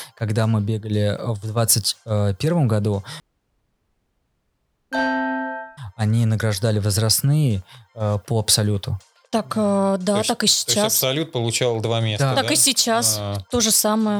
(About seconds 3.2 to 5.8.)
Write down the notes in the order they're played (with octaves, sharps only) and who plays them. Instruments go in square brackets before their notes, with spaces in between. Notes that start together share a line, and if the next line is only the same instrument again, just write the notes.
[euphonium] C4 [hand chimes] E5 A5 G6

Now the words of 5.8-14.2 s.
они награждали возрастные э, по абсолюту. Так, э, да, То есть- так и То есть сейчас. Абсолют получал два места, Да. да? Так и сейчас. А, То же самое.